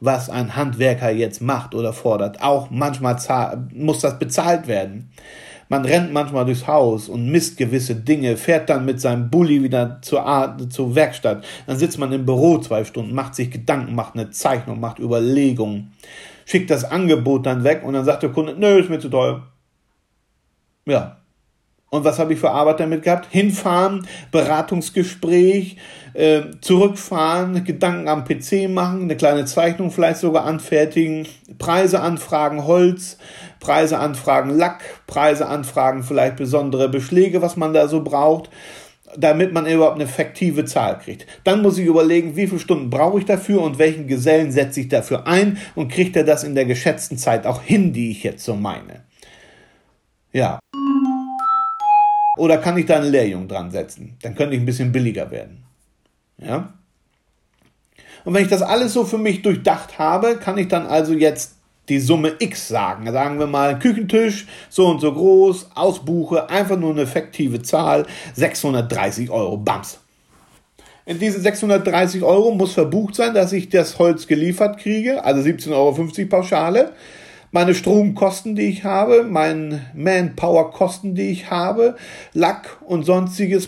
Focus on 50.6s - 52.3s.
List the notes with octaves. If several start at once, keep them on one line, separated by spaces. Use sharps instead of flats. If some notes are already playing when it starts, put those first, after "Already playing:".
C#4
C4
G5
E6
G#5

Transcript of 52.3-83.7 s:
oder kann ich da einen Lehrjungen dran setzen? Dann könnte ich ein bisschen billiger werden. Ja? Und wenn ich das alles so für mich durchdacht habe, kann ich dann also jetzt die Summe X sagen. Sagen wir mal Küchentisch, so und so groß, Ausbuche, einfach nur eine effektive Zahl, 630 Euro, Bams. In diesen 630 Euro muss verbucht sein, dass ich das Holz geliefert kriege, also 17,50 Euro Pauschale meine Stromkosten, die ich habe, mein Manpower-Kosten, die ich habe, Lack und sonstiges